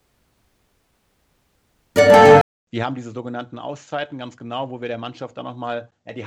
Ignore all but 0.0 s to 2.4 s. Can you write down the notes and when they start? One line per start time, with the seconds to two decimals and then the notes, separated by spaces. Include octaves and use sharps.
1.96 A#4 D5 F#5
2.10 G3 A#3 A4 G5
2.25 D3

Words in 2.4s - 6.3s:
Wir haben diese sogenannten Auszeiten ganz genau, wo wir der Mannschaft dann nochmal, ja, die